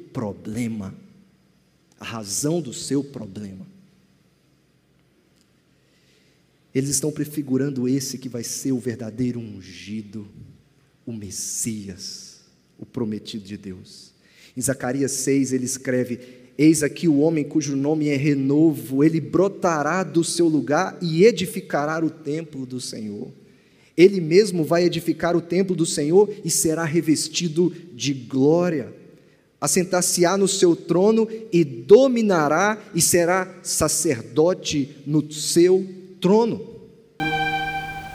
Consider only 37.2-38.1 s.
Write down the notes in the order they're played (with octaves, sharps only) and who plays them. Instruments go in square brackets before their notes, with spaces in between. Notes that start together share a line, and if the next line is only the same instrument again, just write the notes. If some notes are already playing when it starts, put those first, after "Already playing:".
Already playing: [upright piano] D#3 [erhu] G5